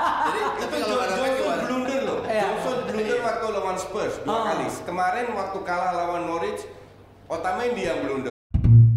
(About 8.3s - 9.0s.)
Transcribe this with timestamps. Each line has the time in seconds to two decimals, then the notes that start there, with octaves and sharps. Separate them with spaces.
8.54 C3
8.64 A#2